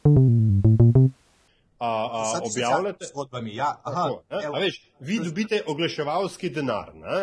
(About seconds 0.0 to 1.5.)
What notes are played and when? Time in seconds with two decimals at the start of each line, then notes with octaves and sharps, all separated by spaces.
0.05 D3
0.17 C3
0.28 A#2
0.39 A2
0.49 G2
0.65 A2
0.80 A#2
0.95 C3